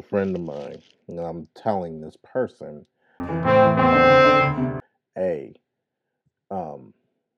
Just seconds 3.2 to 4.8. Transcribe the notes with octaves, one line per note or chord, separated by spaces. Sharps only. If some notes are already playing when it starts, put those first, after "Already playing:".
Already playing: F2
E3
A2 C4
E3
E2 C4
D3
D2
D3
D2
C3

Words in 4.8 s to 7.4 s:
"Hey, um,